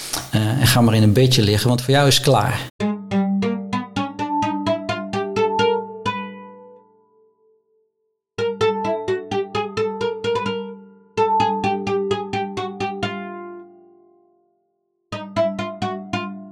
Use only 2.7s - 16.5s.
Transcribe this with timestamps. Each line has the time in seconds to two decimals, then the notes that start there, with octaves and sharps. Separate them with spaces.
2.80 G#3
3.11 G3
3.42 A#3
3.73 B3
3.96 C#4
4.19 D4
4.42 D#4
4.67 E4
4.89 F4
5.13 G4
5.36 A4
5.59 A#4
6.06 B4
8.38 A#4
8.61 A4
8.85 E4
9.08 F#4
9.31 G4
9.55 G#4
9.77 A4
10.01 A#4
10.24 A#4
10.35 B4
10.46 A#4
11.18 A4
11.40 G#4
11.64 G4
11.87 G4
12.11 G#4
12.33 G4
12.57 F#4
12.80 G4
13.03 F4
15.12 D#4
15.36 E4
15.59 F4
15.82 F#4
16.13 F4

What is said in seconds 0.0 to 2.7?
Eh, en ga maar in een bedje liggen, want voor jou is klaar.